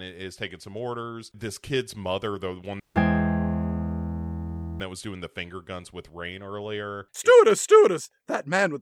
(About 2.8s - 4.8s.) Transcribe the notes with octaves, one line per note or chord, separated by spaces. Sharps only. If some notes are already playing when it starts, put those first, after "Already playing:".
E2 G#3 C5 G5 G#6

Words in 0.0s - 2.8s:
is taking some orders. This kid's mother, the one